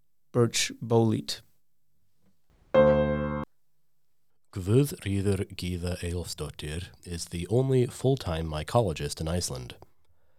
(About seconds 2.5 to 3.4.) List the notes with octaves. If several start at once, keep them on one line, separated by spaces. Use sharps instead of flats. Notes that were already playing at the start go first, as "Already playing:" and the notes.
D2 C5